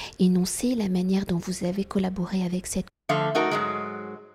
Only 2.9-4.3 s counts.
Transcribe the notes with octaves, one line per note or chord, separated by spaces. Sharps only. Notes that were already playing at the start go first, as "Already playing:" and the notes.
D3 F3 A3 F5
A3 D#4 F#4 A#4
G#2 F#3 G#3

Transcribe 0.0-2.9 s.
énoncée, la manière dont vous avez collaboré avec cette